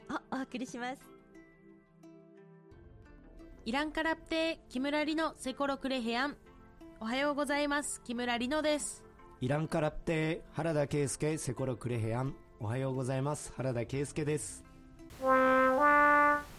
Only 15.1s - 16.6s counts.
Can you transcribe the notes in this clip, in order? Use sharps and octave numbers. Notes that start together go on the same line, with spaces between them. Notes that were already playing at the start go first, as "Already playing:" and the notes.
C4
D4